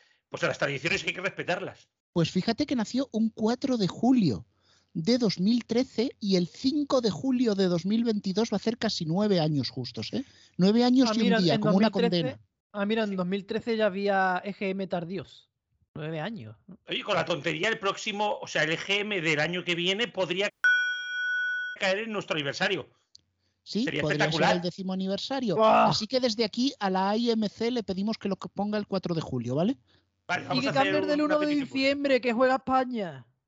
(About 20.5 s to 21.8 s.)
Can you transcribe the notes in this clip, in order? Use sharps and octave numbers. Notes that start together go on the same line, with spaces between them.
F#6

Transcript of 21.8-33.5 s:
caer en nuestro aniversario. Sí, Sería podría ser espectacular. el décimo aniversario. ¡Buah! Así que desde aquí a la IMC le pedimos que lo ponga el 4 de julio, ¿vale? Vale, Y que cambie del una 1 de petición. diciembre, que juega España.